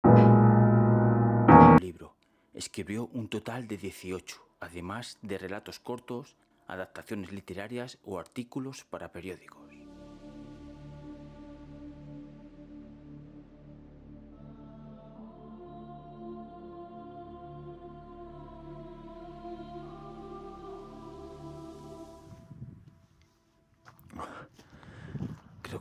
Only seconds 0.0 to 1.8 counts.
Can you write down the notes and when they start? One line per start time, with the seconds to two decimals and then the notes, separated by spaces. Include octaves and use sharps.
0.04 B1 A#2 G#3 B3
1.48 E1 E2 D#3 A#3 C#4